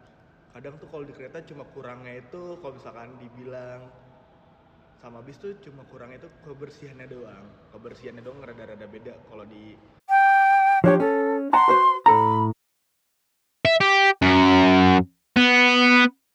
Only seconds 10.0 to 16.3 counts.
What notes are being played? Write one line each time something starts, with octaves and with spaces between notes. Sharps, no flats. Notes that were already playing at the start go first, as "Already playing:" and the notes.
G5
F3 D4 G4 C#5
C#4 A4
F#5 A5 A#5 C6
F#4 B4 C5
A2 A4 A#5 B5
E5
G4
F#2
B3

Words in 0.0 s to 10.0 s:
kadang tuh kalau di kereta cuma kurangnya itu kalau misalkan dibilang sama bis tuh cuma kurangnya itu kebersihannya doang kebersihannya doang rada-rada beda kalau di